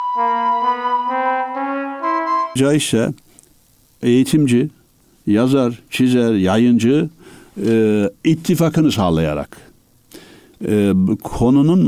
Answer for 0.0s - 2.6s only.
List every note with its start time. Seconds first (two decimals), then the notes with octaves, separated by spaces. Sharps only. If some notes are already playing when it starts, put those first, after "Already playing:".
Already playing: B5
0.17 A#3
0.63 B3
1.09 C4
1.56 C#4
2.02 E4 C6
2.25 C6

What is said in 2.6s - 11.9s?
caizse eğitimci, yazar, çizer, yayıncı e, ittifakını sağlayarak e, konunun